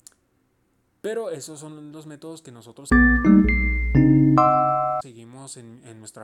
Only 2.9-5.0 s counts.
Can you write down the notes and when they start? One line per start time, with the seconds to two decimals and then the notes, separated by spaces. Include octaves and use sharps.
2.91 A#1 B3 D6 A6
3.25 G3 A3 A#3 D#4
3.45 A#1 C7
3.95 C#3 C4 D4 D#4
4.38 D#5 F#5 C6 D6 E6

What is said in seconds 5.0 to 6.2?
seguimos en, en nuestra